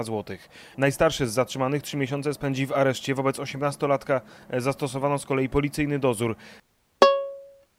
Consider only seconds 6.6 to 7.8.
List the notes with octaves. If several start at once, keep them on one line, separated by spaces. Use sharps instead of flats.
C#5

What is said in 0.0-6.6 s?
złotych. Najstarszy z zatrzymanych trzy miesiące spędzi w areszcie. Wobec 18-latka zastosowano z kolei policyjny dozór,